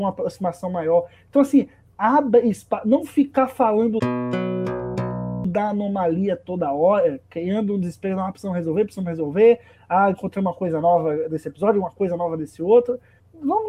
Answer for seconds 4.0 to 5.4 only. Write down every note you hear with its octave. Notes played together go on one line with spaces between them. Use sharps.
B2
F#3
B1
B1